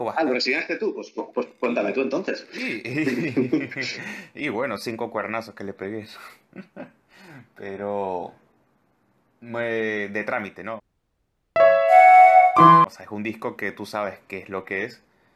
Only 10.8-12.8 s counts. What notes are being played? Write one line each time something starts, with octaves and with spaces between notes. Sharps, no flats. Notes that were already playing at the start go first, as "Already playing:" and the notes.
C#5 E5
F#5
E3 E4 C6 D6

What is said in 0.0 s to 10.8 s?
bastante... Ah, ¿lo reseñaste tú? Pues, pues, pues cuéntame tú entonces. Y, bueno, cinco cuernazos que le pegué. Pero... De trámite, ¿no?